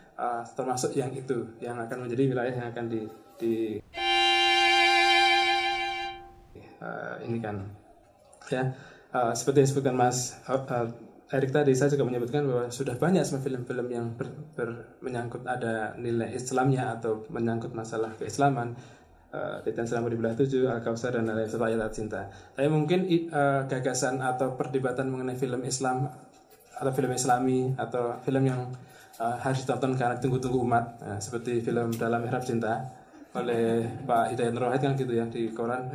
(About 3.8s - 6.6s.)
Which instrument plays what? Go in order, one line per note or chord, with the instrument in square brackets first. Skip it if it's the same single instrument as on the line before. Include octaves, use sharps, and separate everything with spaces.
[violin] F4 G5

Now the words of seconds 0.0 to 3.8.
uh, termasuk yang itu yang akan menjadi wilayah yang akan di, di